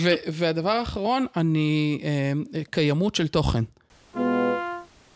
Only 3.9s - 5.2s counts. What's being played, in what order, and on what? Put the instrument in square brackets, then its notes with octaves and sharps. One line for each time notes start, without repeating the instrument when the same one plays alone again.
[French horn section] B2 G#3 B3 [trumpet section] F4